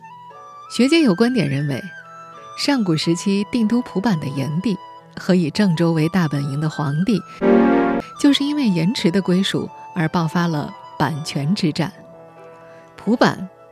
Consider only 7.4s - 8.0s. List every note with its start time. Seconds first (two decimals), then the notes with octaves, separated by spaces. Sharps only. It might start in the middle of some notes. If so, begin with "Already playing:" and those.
Already playing: F3 G3 A#3 C#4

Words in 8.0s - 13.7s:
就是因为盐池的归属而爆发了阪泉之战。蒲坂。